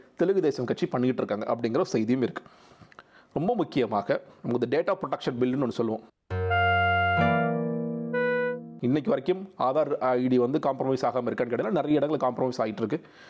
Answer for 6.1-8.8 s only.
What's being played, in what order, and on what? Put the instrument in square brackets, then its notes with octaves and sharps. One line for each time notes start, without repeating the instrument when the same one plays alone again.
[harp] F#2
[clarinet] F5
[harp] E3 A#3 D5
[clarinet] B4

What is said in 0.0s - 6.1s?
தெலுங்கு தேசம் கட்சி பண்ணிக்கிட்டு இருக்காங்க அப்படிங்கிற செய்தியும் இருக்குது ரொம்ப முக்கியமாக நமக்கு இந்த டேட்டா ப்ரொடெக்ஷன் பில்லுன்னு ஒன்று சொல்லுவோம்.